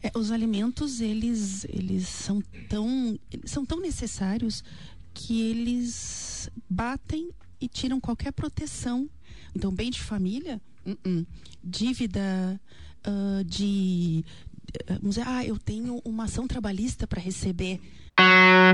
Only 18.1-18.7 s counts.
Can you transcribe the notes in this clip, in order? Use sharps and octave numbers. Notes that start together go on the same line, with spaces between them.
F#3